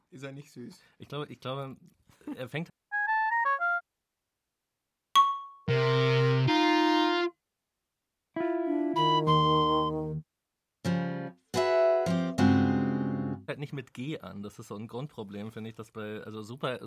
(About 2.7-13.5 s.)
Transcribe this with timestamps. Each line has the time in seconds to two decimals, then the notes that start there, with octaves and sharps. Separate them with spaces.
2.93 G#5
3.08 A5
3.31 A#5
3.45 C#5
3.60 F5
5.16 C#6
5.69 C3 A#4
6.48 D#4 F4
8.36 E4 F4
8.66 D4
8.96 D#3 B5
9.27 D#2 C6
10.85 C#3 F3 G3
11.54 F#4 G#4 B4 C#5 E5 F#5
12.06 F3 C4 G4
12.38 G2 C#3 G#3 C4 F4 F#4